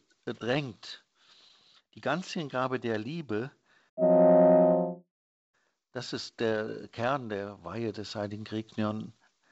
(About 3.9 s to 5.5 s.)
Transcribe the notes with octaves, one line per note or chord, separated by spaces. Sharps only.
F3 F#3 C4 D#5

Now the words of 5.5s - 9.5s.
das ist der Kern der Weihe des heiligen Grignion